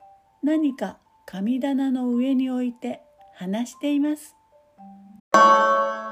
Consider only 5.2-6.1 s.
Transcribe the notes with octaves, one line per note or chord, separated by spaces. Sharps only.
A3 C#5 C#6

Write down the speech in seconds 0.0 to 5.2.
何か神棚の上に置いて話しています。